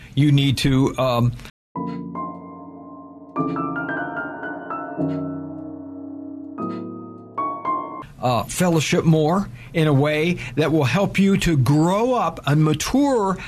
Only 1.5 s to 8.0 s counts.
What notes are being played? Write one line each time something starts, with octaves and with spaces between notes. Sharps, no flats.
F#2 D3 F3 A#3 B5
C6
F2 C#3 E3 D6
E6
F6
G6
F#6
F6
F#6
E6
F#2 D#3 F#3
A2 F#3 B3 E4 D#6
C#6
C6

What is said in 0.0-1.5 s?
You need to um,